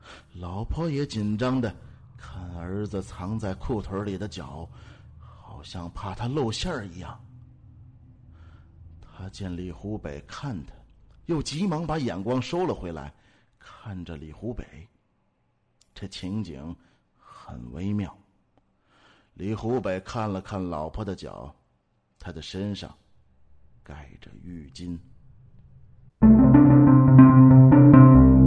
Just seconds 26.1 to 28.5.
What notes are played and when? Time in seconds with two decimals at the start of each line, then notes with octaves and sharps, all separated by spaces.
26.22 C2 A3
26.39 C4
26.44 C3
26.54 D4
26.65 C3
26.70 D4
26.87 C3 C4
27.08 C3
27.18 C4
27.29 C3
27.51 C3
27.71 C3 D4
27.93 C3 C4
28.14 C2